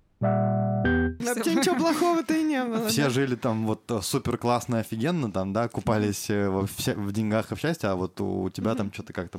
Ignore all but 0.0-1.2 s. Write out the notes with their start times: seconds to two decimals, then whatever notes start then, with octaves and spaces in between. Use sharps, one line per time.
0.21 A#2 G3 D5 E5 F#5
0.84 E2 B3 G4 G6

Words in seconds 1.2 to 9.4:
Вообще ничего плохого-то и не было. все да. жили там вот э, супер классно, офигенно, там, да, купались э, во вся- в деньгах и в счастье, а вот у, у тебя там что-то как-то